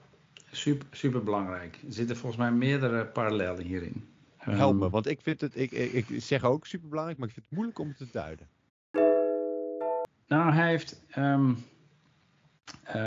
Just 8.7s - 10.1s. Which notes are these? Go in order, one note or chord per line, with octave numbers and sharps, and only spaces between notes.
D#4 G#4 B4 E5
B4 E5 A5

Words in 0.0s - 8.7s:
super, super belangrijk. Er zitten volgens mij meerdere parallellen hierin. Help me, um, want ik vind het, ik, ik, ik, zeg ook super belangrijk, maar ik vind het moeilijk om het te duiden.